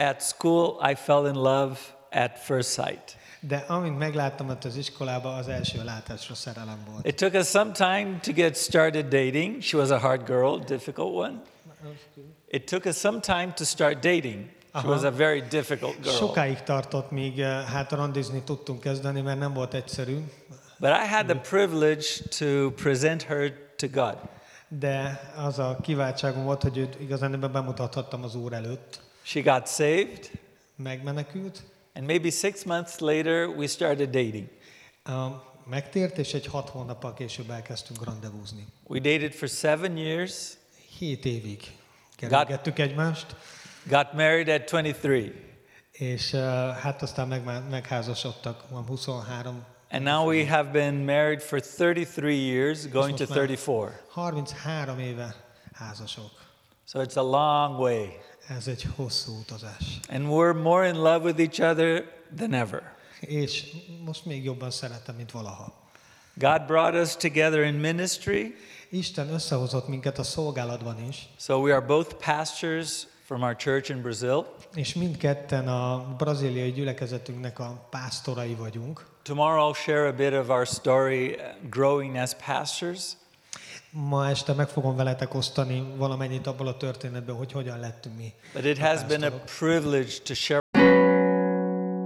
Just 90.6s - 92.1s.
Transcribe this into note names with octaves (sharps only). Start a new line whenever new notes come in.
F#3 C#4 B4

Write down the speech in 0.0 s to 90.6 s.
at school, I fell in love at first sight. de amint megláttam ott az iskolába, az első látásra szerelem volt. It took us some time to get started dating. She was a hard girl, difficult one. It took us some time to start dating. She was a very difficult girl. Sokáig tartott, míg eh, hát randizni tudtunk kezdeni, mert nem volt egyszerű, But I had the privilege to present her to God. de az a kiváltságom volt, hogy őt igazán bemutathattam az Úr előtt. She got saved, Megmenekült, and maybe six months later, we started dating. uh, megtért, és egy hat hónappal később elkezdtünk randevúzni. We dated for seven years, Hét évig kerülgettük egymást, got married at 23, és uh, hát aztán meg, megházasodtak, van 23 and now we have been married for 33 years, going to most már 34. 33 éve házasok. So it's a long way. Ez egy hosszú utazás. And we're more in love with each other than ever. És most még jobban szeretem, mint valaha. God brought us together in ministry. Isten összehozott minket a szolgálatban is, So we are both pastors from our church in Brazil. és mindketten a braziliai gyülekezetünknek a pásztorai vagyunk. Tomorrow I'll share a bit of our story uh, growing as pastors. Ma este meg fogom veletek osztani valamennyit abból a történetből, hogy hogyan lettünk mi. But it has been a privilege to share